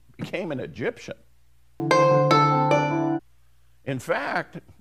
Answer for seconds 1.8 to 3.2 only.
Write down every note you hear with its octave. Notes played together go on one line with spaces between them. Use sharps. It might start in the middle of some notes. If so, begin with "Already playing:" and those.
Already playing: D3 E3
D3 C5
D3
D3 A4
C4
D4 D5
E4